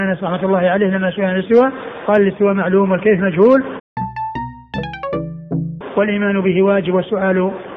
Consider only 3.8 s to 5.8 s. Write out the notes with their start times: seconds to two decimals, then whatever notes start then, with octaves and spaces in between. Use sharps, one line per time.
3.97 C2 B2 A5
4.16 A5
4.35 C2 B2 A#5
4.74 C#2 C#3 E3 A5
4.83 G#5
4.93 G5
5.03 C#5
5.13 C#2 C#3 E3 D5
5.51 C#2 C#3 E3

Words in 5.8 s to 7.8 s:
والإيمان به واجب والسؤال